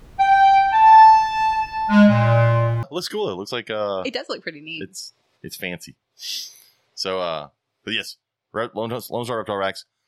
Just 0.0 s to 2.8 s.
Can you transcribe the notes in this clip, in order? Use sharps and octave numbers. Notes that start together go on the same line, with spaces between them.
G5
A5
G#3
A#2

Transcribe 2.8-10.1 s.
It looks cool. It looks like uh, it does look pretty neat. it's it's fancy. So, uh, but yes, Re- Lone, Lone Star Reptile Racks,